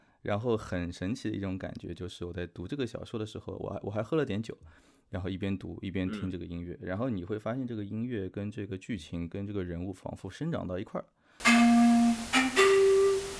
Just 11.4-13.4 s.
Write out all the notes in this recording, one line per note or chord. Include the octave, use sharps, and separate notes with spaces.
A#3
C4
G4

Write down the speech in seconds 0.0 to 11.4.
然后很神奇的一种感觉就是，我在读这个小说的时候，我还我还喝了点酒，然后一边读一边听这个音乐，然后你会发现这个音乐跟这个剧情跟这个人物仿佛生长到一块儿，